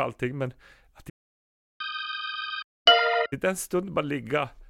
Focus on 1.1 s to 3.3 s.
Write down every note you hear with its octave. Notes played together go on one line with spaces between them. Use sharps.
D#6 G6
A#4 D#5 F5 B5 F#7